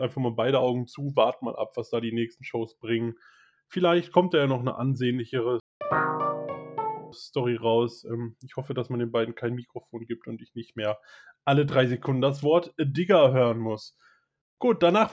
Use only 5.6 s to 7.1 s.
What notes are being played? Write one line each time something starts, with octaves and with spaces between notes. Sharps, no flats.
D5
C3 D#3 F#3 D#5
D5
C#5
A4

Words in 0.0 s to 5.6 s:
einfach mal beide Augen zu, warten mal ab, was da die nächsten Shows bringen. Vielleicht kommt da ja noch 'ne ansehnlichere